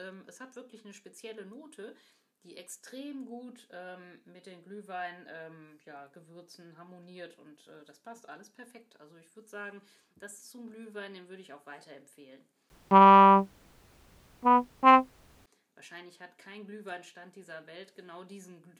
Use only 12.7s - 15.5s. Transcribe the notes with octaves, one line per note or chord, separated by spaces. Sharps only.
G3
B3
C4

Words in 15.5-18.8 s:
Wahrscheinlich hat kein Glühweinstand dieser Welt genau diesen,